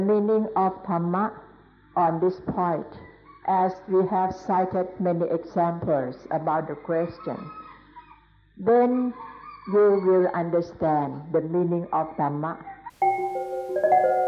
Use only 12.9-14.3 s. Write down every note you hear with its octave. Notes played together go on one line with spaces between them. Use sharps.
F#4 G5
F#4
C5
C5
F#4
D5
F#4 D#5
F#5
C5